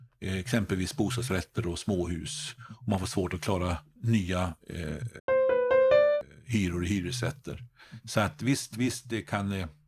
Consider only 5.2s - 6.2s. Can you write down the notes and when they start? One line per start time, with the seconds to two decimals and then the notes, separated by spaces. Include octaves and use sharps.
5.28 C5
5.49 B4
5.71 C5
5.91 D5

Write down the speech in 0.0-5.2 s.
Eh, exempelvis bostadsrätter och småhus. Och man får svårt att klara nya eh,